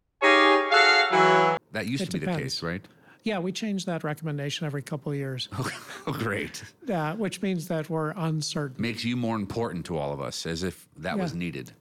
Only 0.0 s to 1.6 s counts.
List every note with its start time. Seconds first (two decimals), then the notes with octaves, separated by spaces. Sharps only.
0.22 D#4 G4 G#4 C#5 F5 G#5
0.71 F#4 G#4 A4 F5
1.11 E3 F#3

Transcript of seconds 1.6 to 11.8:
That used It to be the case, right? Yeah, we change that recommendation every couple of years, Oh, great. uh, which means that we're uncertain. Makes you more important to all of us, as if that was needed.